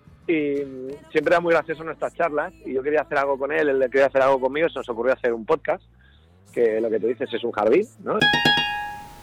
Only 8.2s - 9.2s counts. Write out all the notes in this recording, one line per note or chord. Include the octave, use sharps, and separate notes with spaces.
G#5
A#5
G#5
A#5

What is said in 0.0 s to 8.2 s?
y siempre era muy gracioso nuestras charlas y yo quería hacer algo con él, él quería hacer algo conmigo, se nos ocurrió hacer un podcast, que lo que tú dices es un jardín, ¿no?